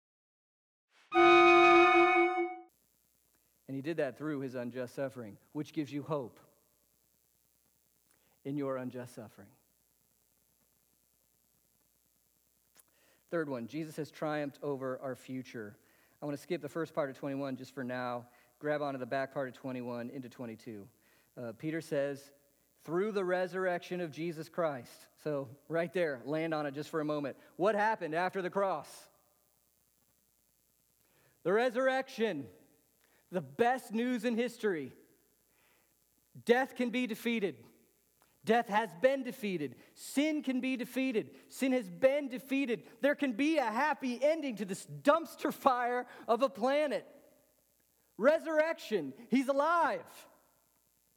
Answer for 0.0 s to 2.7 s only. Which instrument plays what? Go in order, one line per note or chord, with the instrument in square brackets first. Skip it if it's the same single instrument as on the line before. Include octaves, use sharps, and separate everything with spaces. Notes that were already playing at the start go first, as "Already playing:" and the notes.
[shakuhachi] F4 [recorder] F#5 [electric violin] D#6